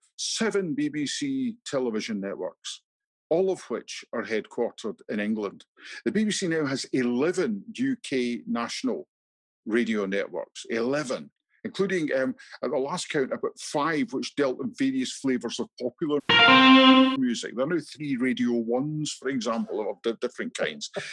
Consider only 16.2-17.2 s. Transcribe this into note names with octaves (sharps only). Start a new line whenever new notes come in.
A#4
F5
C4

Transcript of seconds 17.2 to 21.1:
music. There are now three Radio Ones, for example, of different kinds.